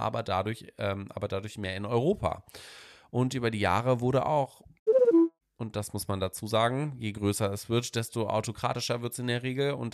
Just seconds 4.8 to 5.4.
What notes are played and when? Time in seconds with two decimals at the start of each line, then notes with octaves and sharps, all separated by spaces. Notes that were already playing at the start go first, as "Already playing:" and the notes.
4.87 A4
4.93 C5
5.00 B4
5.06 A#4
5.12 E4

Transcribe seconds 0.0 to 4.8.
aber dadurch, ähm, aber dadurch mehr in Europa. Und über die Jahre wurde auch,